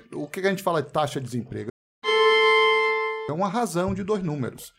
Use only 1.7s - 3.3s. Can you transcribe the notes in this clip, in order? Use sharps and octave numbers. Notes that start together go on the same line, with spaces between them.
A4 C6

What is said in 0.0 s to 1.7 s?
o que a gente fala de taxa de desemprego?